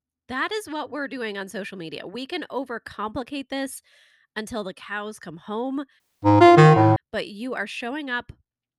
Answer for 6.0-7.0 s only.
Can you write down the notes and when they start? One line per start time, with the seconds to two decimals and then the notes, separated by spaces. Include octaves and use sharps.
6.25 G#2
6.40 F4
6.57 D#3
6.76 A2